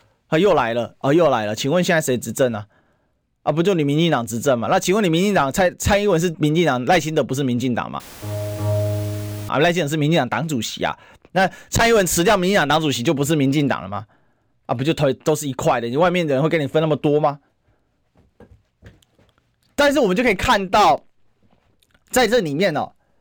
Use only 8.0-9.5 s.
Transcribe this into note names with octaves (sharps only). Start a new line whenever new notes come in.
G#2
G#2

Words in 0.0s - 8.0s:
啊，又来了啊，又来了。请问现在谁执政啊？啊，不就你民进党执政嘛？那请问你民进党蔡蔡英文是民进党，赖清德不是民进党嘛？